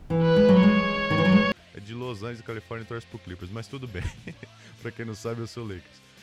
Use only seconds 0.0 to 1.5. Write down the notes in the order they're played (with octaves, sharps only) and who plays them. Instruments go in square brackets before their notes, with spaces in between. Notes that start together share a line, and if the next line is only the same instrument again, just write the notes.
[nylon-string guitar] E3
[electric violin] B4
[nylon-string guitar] G#3
F#3
[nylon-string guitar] G#3 [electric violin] C#5
[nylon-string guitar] D#3
E3
F#3
G#3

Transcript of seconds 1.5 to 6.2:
é de Los Angeles, Califórnia e torce pro Clippers, mas tudo bem. pra quem não sabe, eu sou Lakers.